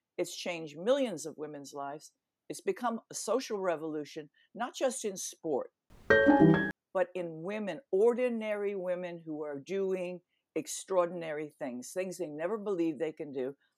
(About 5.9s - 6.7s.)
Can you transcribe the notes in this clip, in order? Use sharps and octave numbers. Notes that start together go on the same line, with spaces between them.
A4 C#5 G6 A#6
C#4 D4 G#5
E3 G3
G#6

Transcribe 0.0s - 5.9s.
it's changed millions of women's lives. It's become a social revolution, not just in sport,